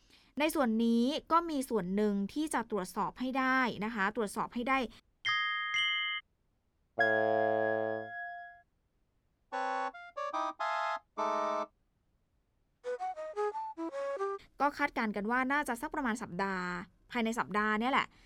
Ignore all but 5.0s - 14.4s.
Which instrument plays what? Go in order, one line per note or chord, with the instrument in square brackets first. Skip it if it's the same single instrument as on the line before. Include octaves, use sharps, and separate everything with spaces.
[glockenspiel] D#6 G#6 A#6 C7 G7
C7 F#7 G7
[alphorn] A2 [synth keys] F5 G#6
[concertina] C4 B4 C#5 A5 C#6
F5
C#5 D5
D#4 E4 G5 D6 D#6
E5 F5 G#5 A5 C6 D#6
G#3 A3 D#4 A4 D6
[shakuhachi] B4
F#5
D#5
G#4
A5
E4
C#5
G4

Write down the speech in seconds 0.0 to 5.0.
ในส่วนนี้ก็มีส่วนหนึ่งที่จะตรวจสอบให้ได้นะคะ ตรวจสอบให้ได้